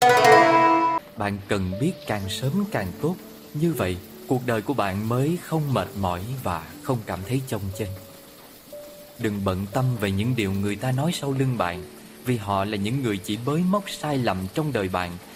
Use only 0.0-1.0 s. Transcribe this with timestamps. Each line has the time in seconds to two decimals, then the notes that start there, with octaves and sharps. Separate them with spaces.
0.02 B3
0.09 B4
0.17 A3
0.24 A#3
0.32 E4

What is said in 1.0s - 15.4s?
Bạn cần biết càng sớm càng tốt. Như vậy cuộc đời của bạn mới không mệt mỏi và không cảm thấy chông chênh. Đừng bận tâm về những điều người ta nói sau lưng bạn, vì họ là những người chỉ bới móc sai lầm trong đời bạn